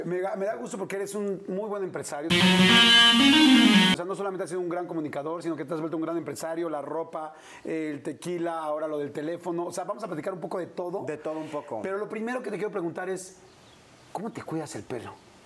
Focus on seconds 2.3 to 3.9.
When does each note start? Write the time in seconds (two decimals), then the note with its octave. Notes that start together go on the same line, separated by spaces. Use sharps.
2.31 F3
2.40 F#3
2.59 F#3
2.69 A#3
3.20 C#4
3.33 D#4
3.46 C4
3.54 A#3
3.64 G#3
3.74 F#3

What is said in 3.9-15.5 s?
O sea, no solamente has sido un gran comunicador, sino que te has vuelto un gran empresario. La ropa, el tequila, ahora lo del teléfono. O sea, vamos a platicar un poco de todo. De todo un poco. Pero lo primero que te quiero preguntar es, ¿cómo te cuidas el pelo?